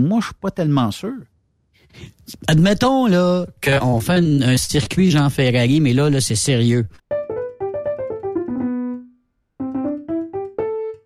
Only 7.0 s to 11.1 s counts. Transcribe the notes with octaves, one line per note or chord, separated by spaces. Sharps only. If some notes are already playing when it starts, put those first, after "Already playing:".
D5
A4
B4
G4
D5
D5
C5
A4
G4
F4
B3
C4
B3
C4
C4
D4
E4
G4
A4